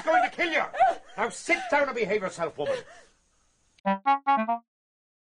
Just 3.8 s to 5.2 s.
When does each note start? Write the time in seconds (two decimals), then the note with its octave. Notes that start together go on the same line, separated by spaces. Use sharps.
3.86 G3
4.07 C#4
4.27 C#4
4.37 A3
4.48 A#3